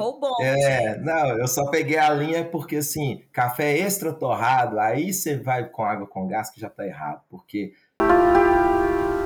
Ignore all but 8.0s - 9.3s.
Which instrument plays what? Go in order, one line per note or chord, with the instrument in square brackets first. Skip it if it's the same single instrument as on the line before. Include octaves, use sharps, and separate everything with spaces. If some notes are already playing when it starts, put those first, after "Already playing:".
Already playing: [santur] A3 E4 G4
F4
G4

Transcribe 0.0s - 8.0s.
roll bom. É, gente. não, eu só peguei a linha porque assim, café extra torrado, aí você vai com água com gás que já tá errado, porque